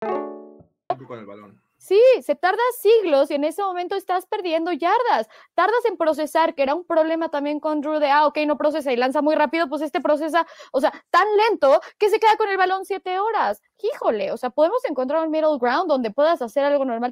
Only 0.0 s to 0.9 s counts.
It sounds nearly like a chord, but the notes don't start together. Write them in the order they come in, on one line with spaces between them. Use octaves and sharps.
A3 G#4 F#4 C#5 D4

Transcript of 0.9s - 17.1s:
tiempo con el balón. Sí, se tarda siglos y en ese momento estás perdiendo yardas. Tardas en procesar, que era un problema también con Drew de, ah, ok, no procesa y lanza muy rápido, pues este procesa, o sea, tan lento que se queda con el balón siete horas. Híjole, o sea, podemos encontrar un middle ground donde puedas hacer algo normal.